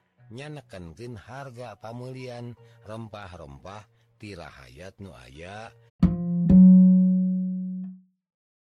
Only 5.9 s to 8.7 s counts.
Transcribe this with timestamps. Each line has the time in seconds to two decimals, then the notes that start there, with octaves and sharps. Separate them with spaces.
6.03 F3
6.50 F#3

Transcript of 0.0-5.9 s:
nyanekenkin harga pamulian rempah-rempah tirahayat nuaya